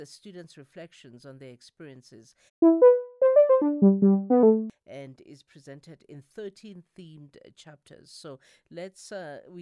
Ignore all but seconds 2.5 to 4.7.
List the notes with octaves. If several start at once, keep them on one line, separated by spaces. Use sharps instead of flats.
E4
B4
C5
D5
C5
D4
G3
G3
B3
A3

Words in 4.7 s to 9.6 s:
and is presented in 13 themed chapters. So let's uh, we